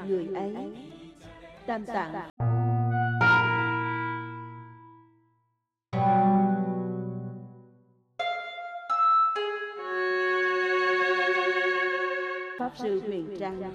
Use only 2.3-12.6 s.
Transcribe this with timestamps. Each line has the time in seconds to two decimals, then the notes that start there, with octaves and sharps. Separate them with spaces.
2.40 A#2 B3
2.91 F#5
3.21 E4 A#4
5.93 B2 F#3 G3
8.19 F5
8.90 E6
9.36 G#4
9.80 F#4 C#5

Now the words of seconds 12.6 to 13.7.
pháp sư huyền trang